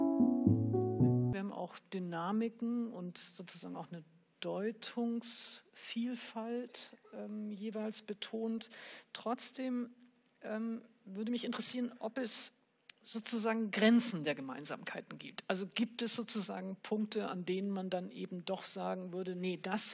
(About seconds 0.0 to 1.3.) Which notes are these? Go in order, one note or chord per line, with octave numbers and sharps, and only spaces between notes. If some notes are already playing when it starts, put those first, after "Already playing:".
Already playing: C#4 E4
B3
A2
F#4
B2